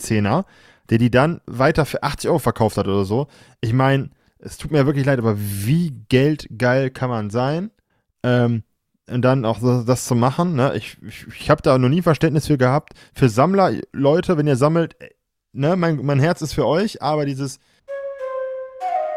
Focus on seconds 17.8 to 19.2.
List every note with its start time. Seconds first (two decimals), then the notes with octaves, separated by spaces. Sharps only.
17.88 C#5
18.19 C5
18.81 F#5
18.88 F5
18.96 D#5